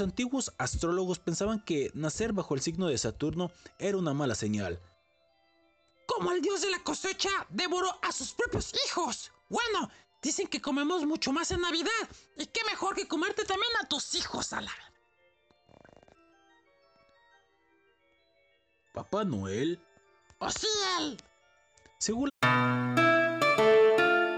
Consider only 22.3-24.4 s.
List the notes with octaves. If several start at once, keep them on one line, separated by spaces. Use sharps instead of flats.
B2
E4
D5
A3
F4